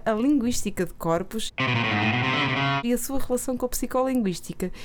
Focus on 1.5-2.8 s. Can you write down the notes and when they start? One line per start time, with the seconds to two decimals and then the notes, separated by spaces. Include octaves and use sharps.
1.60 C3
1.68 B2
1.75 A#2
1.84 A2
1.91 G#2
2.02 A2
2.13 B2
2.23 C3
2.33 D3
2.41 C#3
2.48 C3
2.56 C#3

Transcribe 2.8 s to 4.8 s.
e a sua relação com a psicolinguística.